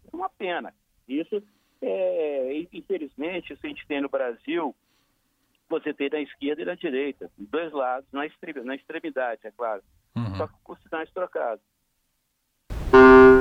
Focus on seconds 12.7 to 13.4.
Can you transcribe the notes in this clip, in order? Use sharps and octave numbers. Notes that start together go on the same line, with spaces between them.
C3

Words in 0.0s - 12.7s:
É uma pena. Isso, é, infelizmente, isso a gente tem no Brasil, você tem na esquerda e na direita, dois lados, na, extremidade, na extremidade é claro, uhum. só com sinais trocados.